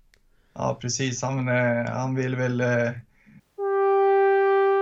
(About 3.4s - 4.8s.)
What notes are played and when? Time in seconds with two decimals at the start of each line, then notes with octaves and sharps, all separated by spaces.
3.60 G4